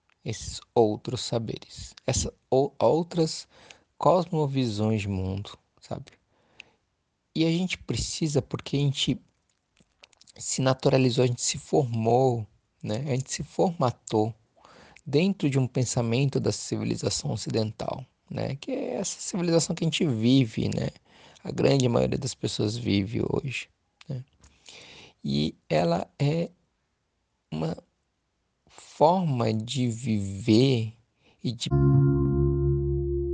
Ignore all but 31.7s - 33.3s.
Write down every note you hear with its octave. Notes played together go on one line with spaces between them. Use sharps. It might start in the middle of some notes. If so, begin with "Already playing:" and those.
Already playing: C#2 F4
C#2
C#2